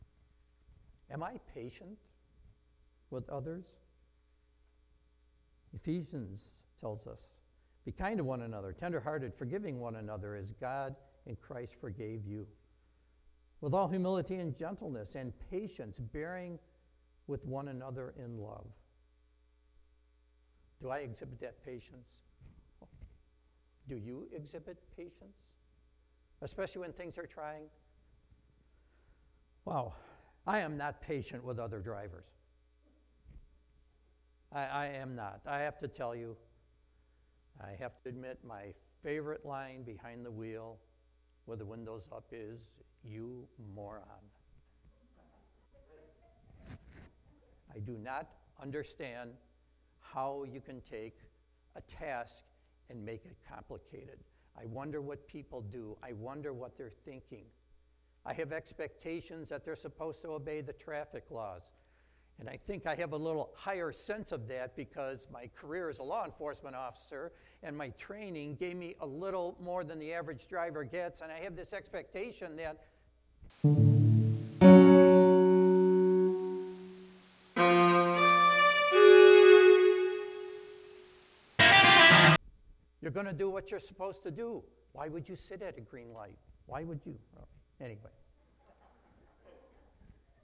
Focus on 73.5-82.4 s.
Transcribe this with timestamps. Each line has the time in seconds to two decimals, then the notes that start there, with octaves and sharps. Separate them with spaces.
73.64 D3
73.77 A2
74.61 F#3 C#4
77.56 F3
78.15 D5
78.92 F#4 G#4
81.60 A#3 E4
81.72 G4
81.85 F4 G4
81.99 E4
82.11 D#3 F3